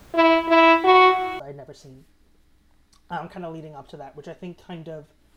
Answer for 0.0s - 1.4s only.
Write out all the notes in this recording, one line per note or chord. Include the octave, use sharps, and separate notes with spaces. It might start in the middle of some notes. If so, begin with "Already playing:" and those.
E4
E4
F#4